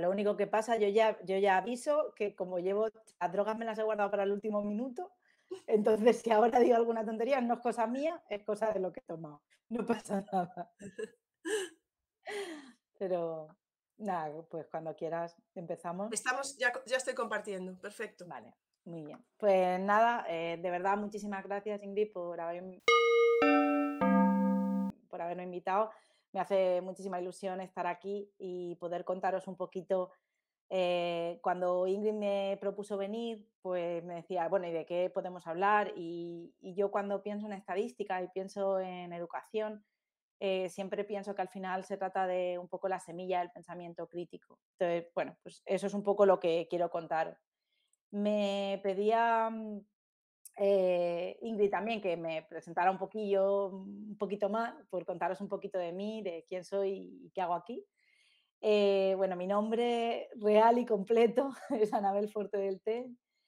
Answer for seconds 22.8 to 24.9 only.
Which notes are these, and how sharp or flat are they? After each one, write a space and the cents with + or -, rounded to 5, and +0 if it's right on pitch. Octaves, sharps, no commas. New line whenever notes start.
A#4 +0 D#6 -35
D4 -45 D5 +0
G3 +0 C4 +0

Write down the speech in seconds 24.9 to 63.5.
por habernos invitado. Me hace muchísima ilusión estar aquí y poder contaros un poquito. Eh, cuando Ingrid me propuso venir, pues me decía, bueno, ¿y de qué podemos hablar? Y, yo cuando pienso en estadística y pienso en educación, eh, siempre pienso que al final se trata de un poco la semilla del pensamiento crítico. Entonces, bueno, pues eso es un poco lo que quiero contar. Me pedía mm, eh, Ingrid también que me presentara un poquillo, un poquito más, por contaros un poquito de mí, de quién soy y qué hago aquí. Eh, bueno, mi nombre real y completo es Anabel Forte del Té.